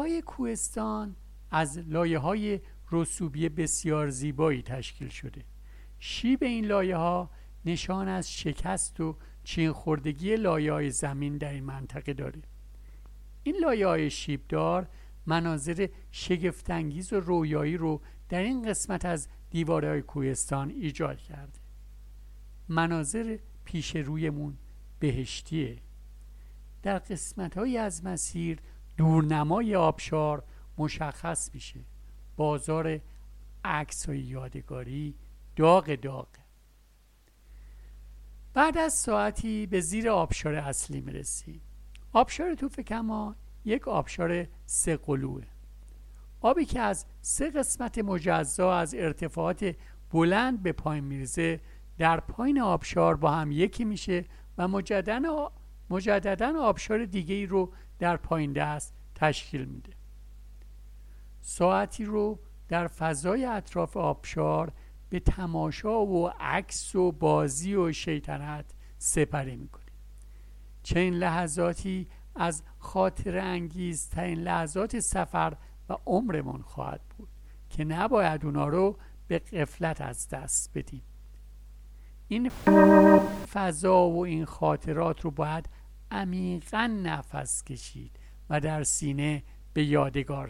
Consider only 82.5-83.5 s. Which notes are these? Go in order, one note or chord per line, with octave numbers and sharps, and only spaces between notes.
G3 D#4